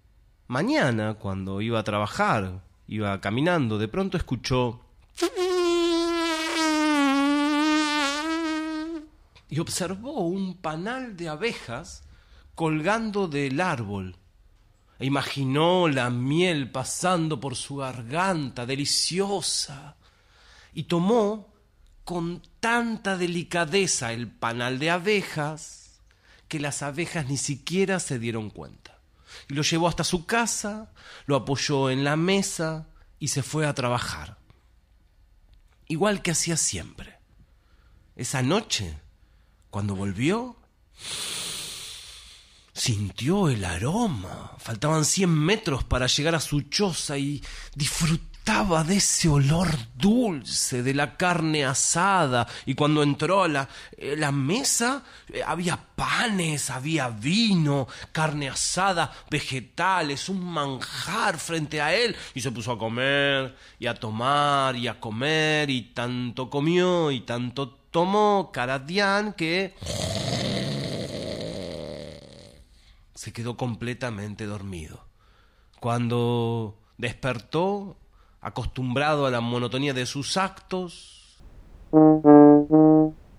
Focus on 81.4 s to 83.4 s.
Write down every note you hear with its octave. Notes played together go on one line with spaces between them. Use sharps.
D#3
D3
D#3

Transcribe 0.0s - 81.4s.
mañana, cuando iba a trabajar iba caminando, de pronto escuchó y observó un panal de abejas colgando del árbol. E imaginó la miel pasando por su garganta, deliciosa, y tomó con tanta delicadeza el panal de abejas que las abejas ni siquiera se dieron cuenta. Y lo llevó hasta su casa, lo apoyó en la mesa y se fue a trabajar. Igual que hacía siempre. Esa noche, cuando volvió, sintió el aroma. Faltaban cien metros para llegar a su choza y disfrutaba de ese olor dulce de la carne asada. Y cuando entró a la, eh, mesa, eh, había panes, había vino, carne asada, vegetales, un manjar frente a él. Y se puso a comer, y a tomar, y a comer, y tanto comió, y tanto tomó Caradian que se quedó completamente dormido. Cuando despertó, acostumbrado a la monotonía de sus actos,